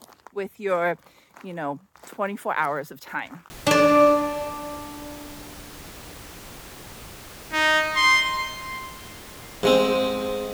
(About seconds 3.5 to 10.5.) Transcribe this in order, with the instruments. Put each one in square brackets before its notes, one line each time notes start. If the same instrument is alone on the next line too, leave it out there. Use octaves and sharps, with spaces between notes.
[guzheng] D4 D5
[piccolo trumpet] D#4
C6
[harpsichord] G#2 G#3 C4